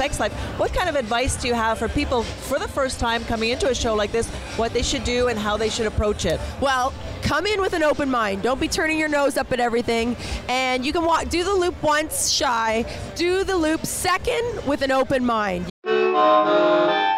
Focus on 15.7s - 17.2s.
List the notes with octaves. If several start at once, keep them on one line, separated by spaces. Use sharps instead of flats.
A3 F#4
D#4 F#5 C6
D#3 F3 G#3
G5 A5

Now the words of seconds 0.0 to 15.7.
life. What kind of advice do you have for people for the first time coming into a show like this, what they should do and how they should approach it? Well, come in with an open mind. Don't be turning your nose up at everything. And you can walk, do the loop once shy, do the loop second with an open mind.